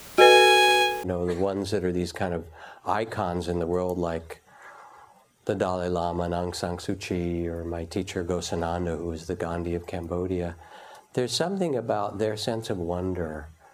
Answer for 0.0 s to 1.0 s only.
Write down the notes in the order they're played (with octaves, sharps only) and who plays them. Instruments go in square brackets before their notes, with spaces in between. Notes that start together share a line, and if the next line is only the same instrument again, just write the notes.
[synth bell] F#4 A4 B4 [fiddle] G#5